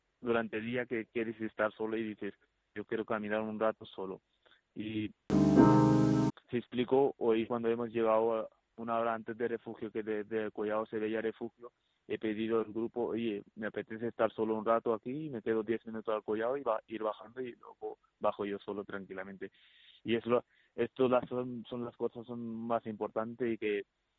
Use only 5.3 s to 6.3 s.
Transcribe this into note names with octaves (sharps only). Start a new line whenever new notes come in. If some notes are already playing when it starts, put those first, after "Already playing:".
Already playing: D2 D3 G3 C4 D#4
C3 D#3 G#3 C4 D#4